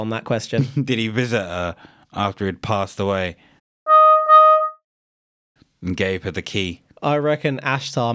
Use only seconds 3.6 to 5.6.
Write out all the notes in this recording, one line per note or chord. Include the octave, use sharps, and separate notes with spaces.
D#5
D#5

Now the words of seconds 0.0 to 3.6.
on that question. Did he visit her after he'd passed away